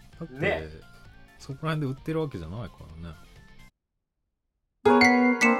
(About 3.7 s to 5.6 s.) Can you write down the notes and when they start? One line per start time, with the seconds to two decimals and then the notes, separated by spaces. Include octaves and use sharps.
4.85 B3 G#4 A#4 B4 C#5
5.01 F#5 B6 C7
5.41 A#3 C4 D4 B6 C#7 E7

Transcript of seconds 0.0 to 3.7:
だって、ね。そこら辺で売ってるわけじゃないからね。